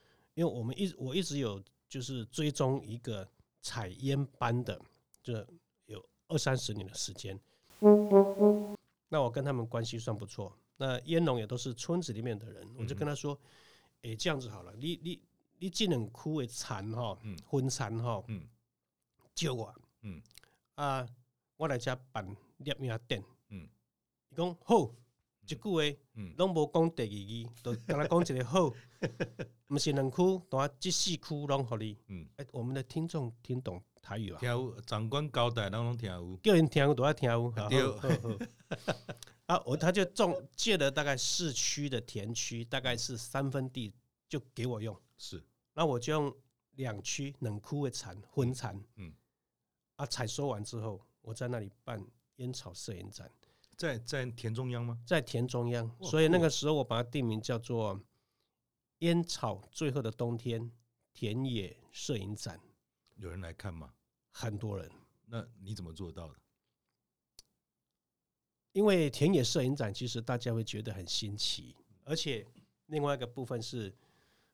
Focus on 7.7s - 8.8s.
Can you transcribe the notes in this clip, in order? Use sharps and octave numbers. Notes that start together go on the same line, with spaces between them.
G#3
G3
G#3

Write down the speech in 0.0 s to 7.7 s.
因为我们一我一直有就是追踪一个采烟班的，就有二三十年的时间，